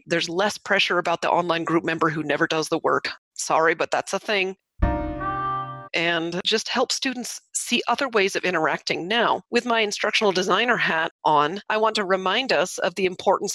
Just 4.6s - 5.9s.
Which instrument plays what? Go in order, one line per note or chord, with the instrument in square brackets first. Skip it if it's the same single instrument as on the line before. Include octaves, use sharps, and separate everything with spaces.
[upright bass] C3 [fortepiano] D4 D#4 F4
[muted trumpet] G4